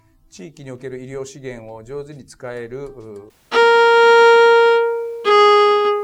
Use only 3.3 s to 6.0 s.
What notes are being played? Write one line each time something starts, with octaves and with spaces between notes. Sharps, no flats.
A#4
G#4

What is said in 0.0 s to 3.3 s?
地域における医療資源を上手に使える、